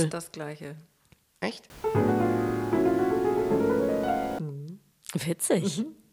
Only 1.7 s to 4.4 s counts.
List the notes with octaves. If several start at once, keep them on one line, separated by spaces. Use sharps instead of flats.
A4
A2 F#3 B3 D4 G#4
F#4
F4
B2 F#3 A#3 C#4 E4
F4
F#4
A4
G#4
A4
G#2 F3 A3 C#4 A4
A#4
B4
C#5
D#5
F#5
F5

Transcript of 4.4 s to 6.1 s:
Mhm. Witzig. Mhm.